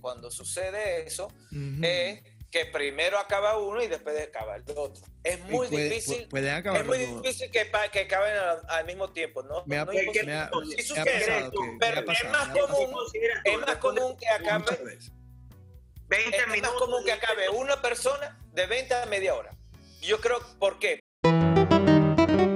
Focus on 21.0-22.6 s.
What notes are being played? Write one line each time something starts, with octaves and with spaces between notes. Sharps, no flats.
E3 B4
F#2
F#2 G4
G3 E4
D#3 D#4
F#2
F#2 E4
D#4
G3 F#4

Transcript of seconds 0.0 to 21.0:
cuando sucede eso es que primero acaba uno y después acaba el otro. Es muy difícil. Puede acabar es muy difícil que, que acaben al, mismo tiempo, ¿no? Me ha, no me me ha, pasado pero es más común, es más común que acabe 20 es minutos. más común que acabe una persona de 20 a media hora. Yo creo, ¿por qué?